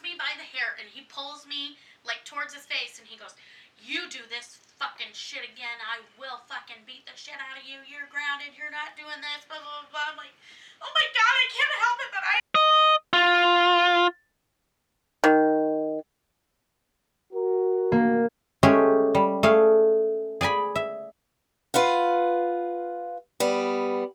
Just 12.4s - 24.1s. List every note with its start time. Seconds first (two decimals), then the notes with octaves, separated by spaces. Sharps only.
12.55 D#5
13.13 F4
15.24 D#3
17.33 F#4 A#4
17.92 A#3
18.63 G#3 A3 C#4 G4 G#4
19.15 G3
19.43 A3 G#4 F5
20.41 G#4 D5 G#5 B5
20.75 E5
21.74 F4 B4 F5 F#5
23.40 G3 B3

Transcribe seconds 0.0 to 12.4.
me by the hair, and he pulls me, like, towards his face, and he goes, you do this fucking shit again, I will fucking beat the shit out of you. You're grounded, you're not doing this, blah, blah, blah, blah. I'm like, oh my god, I can't help it that I